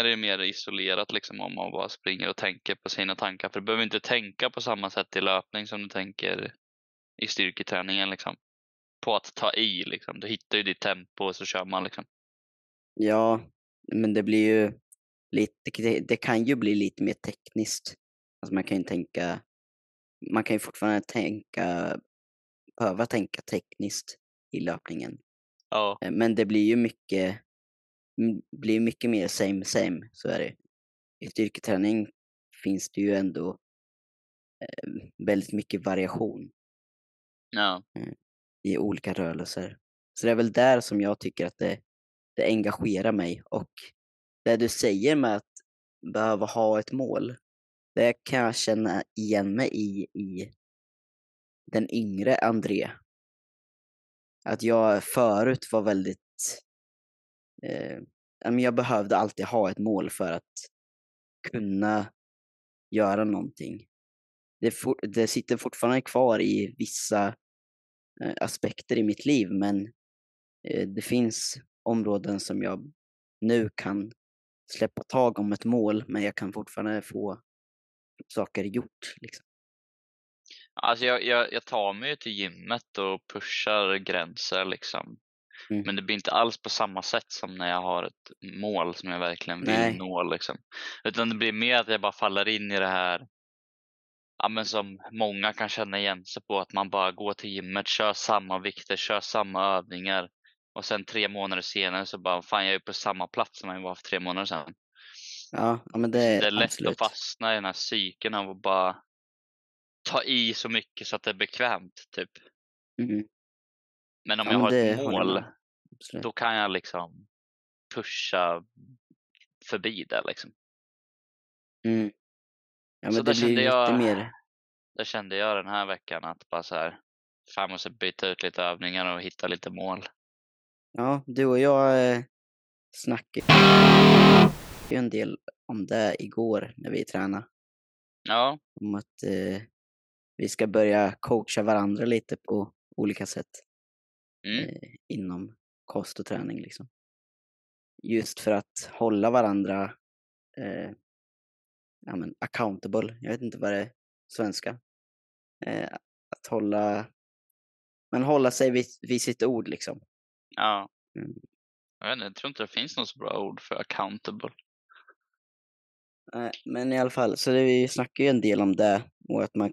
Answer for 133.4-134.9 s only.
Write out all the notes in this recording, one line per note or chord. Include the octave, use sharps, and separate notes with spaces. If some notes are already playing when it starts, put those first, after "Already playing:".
D#2 G3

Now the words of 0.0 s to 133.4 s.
det mer isolerat liksom om man bara springer och tänker på sina tankar. För du behöver inte tänka på samma sätt i löpning som du tänker i styrketräningen liksom. På att ta i liksom. Du hittar ju ditt tempo och så kör man liksom. Ja, men det blir ju lite, det, kan ju bli lite mer tekniskt. Alltså man kan ju tänka, man kan ju fortfarande tänka, behöva tänka tekniskt i löpningen. Ja, Eh, Men det blir ju mycket, blir mycket mer same same, så är det. I styrketräning finns det ju ändå eh, väldigt mycket variation ja, i olika rörelser. Så det är väl där som jag tycker att det, det engagerar mig. Och det du säger med att behöva ha ett mål, det kan jag känna igen mig i, i den yngre André. Att jag förut var väldigt... Eh, jag behövde alltid ha ett mål för att kunna göra någonting. Det, for, det sitter fortfarande kvar i vissa eh, aspekter i mitt liv, men eh, det finns områden som jag nu kan släppa tag om ett mål, men jag kan fortfarande få saker gjort. Liksom. Alltså jag, jag, jag tar mig ju till gymmet och pushar gränser liksom. Mm. Men det blir inte alls på samma sätt som när jag har ett mål som jag verkligen vill Nej. nå. Liksom. Utan det blir mer att jag bara faller in i det här ja, men som många kan känna igen sig på, att man bara går till gymmet, kör samma vikter, kör samma övningar och sen tre månader senare så bara, fan jag är på samma plats som jag var för tre månader sedan. Ja, men det är, Det är lätt absolut. att fastna i den här cykeln av att bara ta i så mycket så att det är bekvämt, typ. Mm, Men om Ja, jag har ett mål, då kan jag liksom pusha förbi det liksom. Mm. Ja, Så där kände jag- mer, Det kände jag den här veckan att bara så här, fan måste byta ut lite övningar och hitta lite mål. ja, du och jag eh, snackade